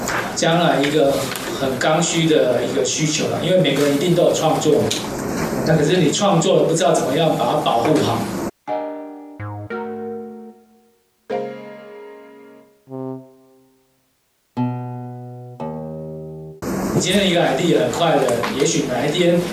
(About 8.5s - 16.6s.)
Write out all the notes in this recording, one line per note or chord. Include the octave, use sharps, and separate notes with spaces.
D4 G4 A#4 D#5 F#5 G#5
G#2
A3 F#4 A#4
C#3 G#3 A#3 A#4 C5 F5
C3
B2
D#2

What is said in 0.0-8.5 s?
将来一个。”很刚需的一个需求了，因为每个人一定都有创作，那可是你创作了不知道怎么样把它保护好。